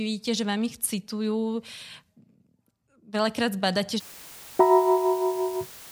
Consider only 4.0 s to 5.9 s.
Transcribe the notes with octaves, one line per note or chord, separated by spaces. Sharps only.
F#4 E5 A#5 B5